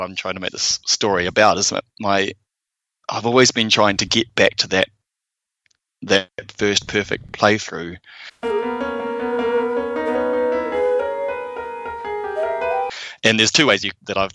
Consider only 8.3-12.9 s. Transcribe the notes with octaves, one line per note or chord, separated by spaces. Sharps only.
A#3 A#4
G#4
B3 A#4
C#4
A#3
B3
A#3
B3
C#4
D#4
B3 A#4
C#4 B4
D#4
E4
A#4
G#4 B4
A#4 C#5
B4
A#4
A#4
G#4
G4
D#5
A#4 E5
B4
G5